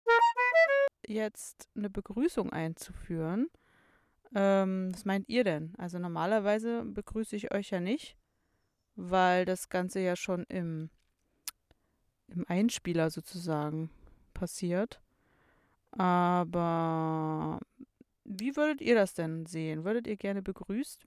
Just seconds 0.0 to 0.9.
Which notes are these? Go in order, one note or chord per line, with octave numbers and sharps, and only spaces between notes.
A#4
A#5
B4
E5
C#5